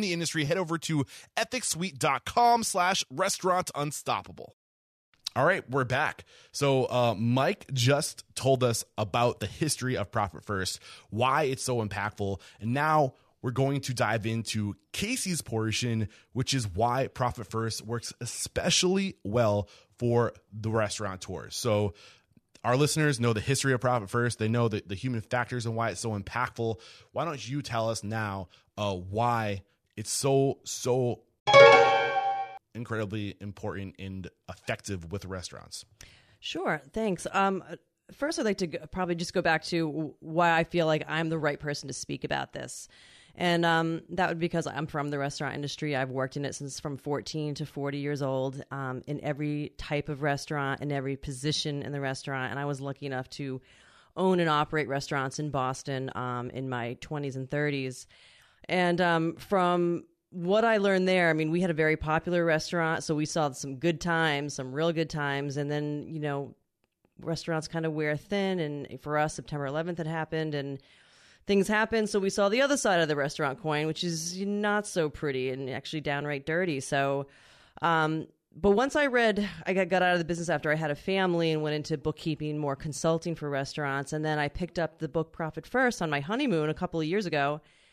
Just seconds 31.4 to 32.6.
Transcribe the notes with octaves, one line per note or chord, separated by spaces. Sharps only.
G#5
C#5
A#4
A5
G5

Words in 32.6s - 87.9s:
incredibly important and effective with restaurants? Sure, thanks. Um, first, I'd like to probably just go back to why I feel like I'm the right person to speak about this. And um, that would be because I'm from the restaurant industry. I've worked in it since from 14 to 40 years old um, in every type of restaurant, in every position in the restaurant. And I was lucky enough to own and operate restaurants in Boston um, in my 20s and 30s. And um, from what I learned there, I mean, we had a very popular restaurant, so we saw some good times, some real good times, and then you know, restaurants kind of wear thin. And for us, September 11th had happened, and things happened, so we saw the other side of the restaurant coin, which is not so pretty and actually downright dirty. So, um, but once I read, I got, got out of the business after I had a family and went into bookkeeping, more consulting for restaurants, and then I picked up the book Profit First on my honeymoon a couple of years ago,